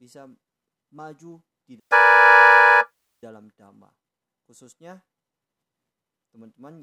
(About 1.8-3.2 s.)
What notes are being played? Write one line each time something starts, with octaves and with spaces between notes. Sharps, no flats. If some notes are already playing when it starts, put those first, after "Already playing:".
A#4 B4 D5 G#5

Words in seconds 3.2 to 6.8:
dalam dhamma. Khususnya teman-teman